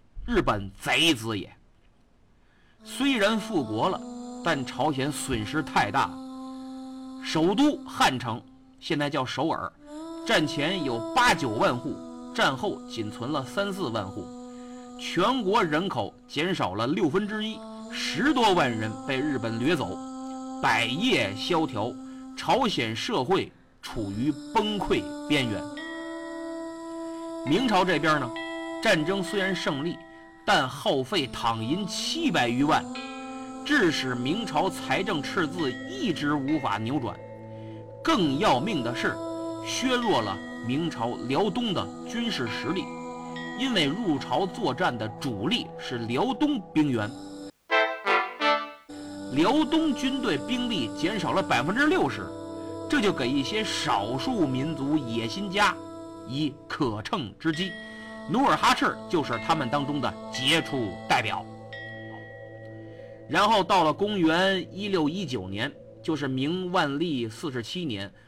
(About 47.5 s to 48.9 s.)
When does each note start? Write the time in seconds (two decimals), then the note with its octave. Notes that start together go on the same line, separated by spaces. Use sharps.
47.70 E4 A4 C5 E5 G5
48.05 G3 B3 F4 A4
48.40 A3 D4 A4 D5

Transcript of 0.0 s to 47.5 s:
日本贼子也。虽然复国了，但朝鲜损失太大。首都汉城现在叫首尔，战前有八九万户，战后仅存了三四万户，全国人口减少了六分之一，十多万人被日本掠走，百业萧条，朝鲜社会。处于崩溃边缘。明朝这边呢，战争虽然胜利，但耗费躺银七百余万，致使明朝财政赤字一直无法扭转。更要命的是，削弱了明朝辽东的军事实力，因为入朝作战的主力是辽东兵员，